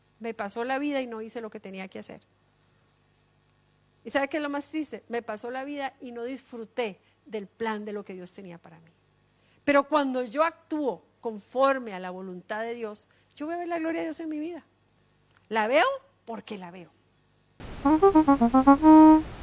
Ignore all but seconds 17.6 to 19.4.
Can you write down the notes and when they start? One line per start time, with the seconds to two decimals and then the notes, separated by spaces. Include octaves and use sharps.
17.85 C#4
17.90 D#4
18.02 G4
18.15 D#4
18.28 C#4
18.41 A#3
18.54 C4
18.67 C#4
18.80 D#4